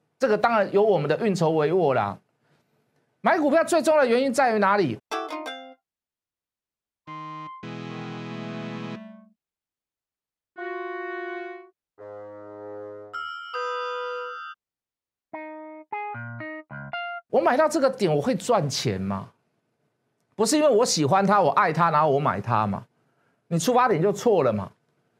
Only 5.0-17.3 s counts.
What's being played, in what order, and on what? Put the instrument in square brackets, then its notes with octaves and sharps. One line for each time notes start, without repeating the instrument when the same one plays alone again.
[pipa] E4 F#4 G4 A4
D4 D#4 F4
C4 F5
[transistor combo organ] D#3 [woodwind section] C6
[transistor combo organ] B2 E3 G#3
[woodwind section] D#3
G3 A3
F4 F#4
G#2
[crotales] E6 F6
[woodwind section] B4 [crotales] D#6 G6
[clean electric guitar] D#4
G#4
A#2
D#4
C#2
F5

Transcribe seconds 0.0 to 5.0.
这个当然有我们的运筹帷幄啦。买股票最重要的原因在于哪里？